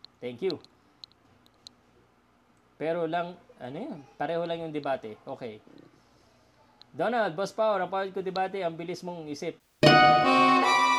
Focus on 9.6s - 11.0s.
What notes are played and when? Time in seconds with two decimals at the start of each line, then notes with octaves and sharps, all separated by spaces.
9.83 D#5 F#5
10.23 C4 F#4
10.63 B5 D6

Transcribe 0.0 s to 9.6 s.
Thank you. Pero lang, ano yun? Pareho lang yung debate. Okay. Donald, Boss Power, ang ko debate, ang bilis mong isip.